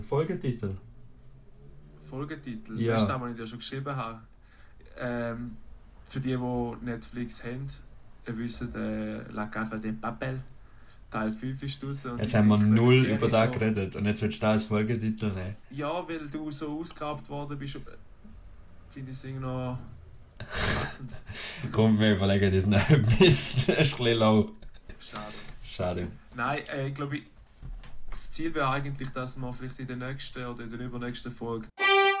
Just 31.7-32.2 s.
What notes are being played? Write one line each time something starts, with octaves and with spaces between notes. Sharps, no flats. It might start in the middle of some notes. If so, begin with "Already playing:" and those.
G4